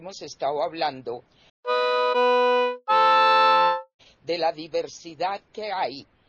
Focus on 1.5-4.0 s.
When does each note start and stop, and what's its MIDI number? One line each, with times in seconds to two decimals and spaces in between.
1.67 2.10 71
1.67 2.10 75
2.14 2.71 59
2.14 2.71 71
2.90 3.76 72
2.90 3.76 81
2.90 3.76 88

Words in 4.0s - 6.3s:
de la diversidad que hay